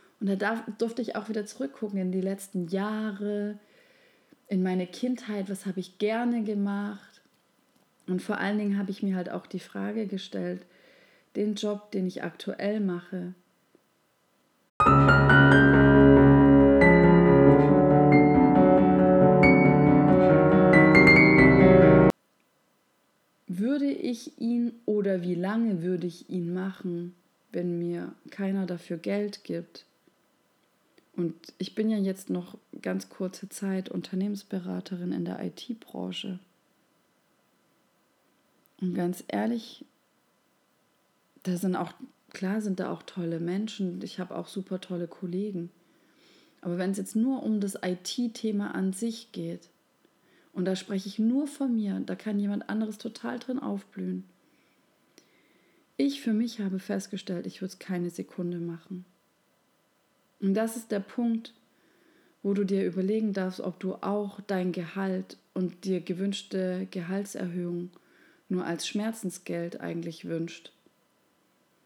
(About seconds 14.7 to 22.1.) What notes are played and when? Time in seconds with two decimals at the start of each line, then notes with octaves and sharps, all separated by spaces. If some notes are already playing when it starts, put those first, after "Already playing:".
14.80 D#6
14.86 C#2 E6
15.08 C#2 F6
15.29 C#2 F#6
15.52 C#2 G6
15.74 C#2
15.95 C#3
16.16 C#2
16.39 C#3
16.60 C#3
16.81 F3 B6
17.04 F3
17.26 C#3
17.47 D3
17.69 F#3
17.91 D3
18.12 D3 C7
18.34 F2
18.55 F#3
18.78 F#3
18.99 F#3
19.21 D3
19.43 F2 C#7
19.65 D3
19.86 F2
20.08 F#3
20.29 D#3
20.52 F#3
20.73 D#3 B6
20.95 C3 C7
21.07 C7
21.16 D#3 C#7
21.38 C2 B6
21.60 F#3
21.82 D#3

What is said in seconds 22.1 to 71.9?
würde ich ihn oder wie lange würde ich ihn machen, wenn mir keiner dafür Geld gibt? Und ich bin ja jetzt noch ganz kurze Zeit Unternehmensberaterin in der IT-Branche. Und ganz ehrlich, da sind auch, klar sind da auch tolle Menschen. Ich habe auch super tolle Kollegen. Aber wenn es jetzt nur um das IT-Thema an sich geht, und da spreche ich nur von mir, da kann jemand anderes total drin aufblühen. Ich für mich habe festgestellt, ich würde es keine Sekunde machen. Und das ist der Punkt, wo du dir überlegen darfst, ob du auch dein Gehalt und dir gewünschte Gehaltserhöhung nur als Schmerzensgeld eigentlich wünscht.